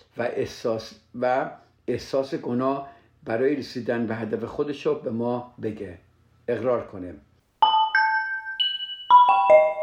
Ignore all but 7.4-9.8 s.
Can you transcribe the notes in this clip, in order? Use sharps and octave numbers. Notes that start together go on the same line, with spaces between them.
A5
G6
F#7
B5
G5
D#5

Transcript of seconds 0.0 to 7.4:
و احساس و احساس گناه برای رسیدن به هدف خودش رو به ما بگه. اقرار کنه.